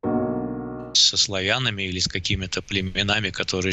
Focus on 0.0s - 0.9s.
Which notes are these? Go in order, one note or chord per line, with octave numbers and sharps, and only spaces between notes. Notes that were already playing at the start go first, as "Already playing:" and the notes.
B1 D3 F#3 A#3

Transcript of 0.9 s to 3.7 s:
со славянами или с какими-то племенами, которые